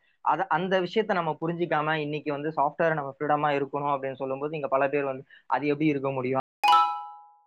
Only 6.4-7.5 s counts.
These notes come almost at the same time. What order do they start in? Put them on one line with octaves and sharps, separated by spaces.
G#5 B5 E6